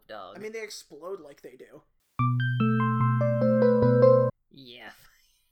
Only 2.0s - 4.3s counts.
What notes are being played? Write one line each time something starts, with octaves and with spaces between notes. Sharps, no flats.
B2 D6
G6
A3 E6
C6
B2 C6
D5
A3 C5
B4
B2 B4
C5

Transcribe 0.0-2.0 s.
dog. I mean they explode like they do.